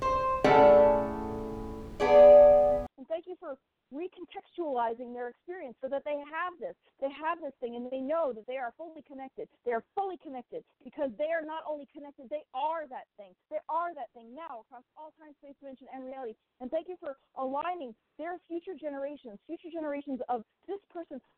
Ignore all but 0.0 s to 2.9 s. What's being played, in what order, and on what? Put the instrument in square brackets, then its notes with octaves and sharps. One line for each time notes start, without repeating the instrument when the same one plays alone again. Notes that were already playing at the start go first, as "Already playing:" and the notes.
[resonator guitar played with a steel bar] C5
A2 C#4 G#4 A4 D5 F#5
B3 G#4 D5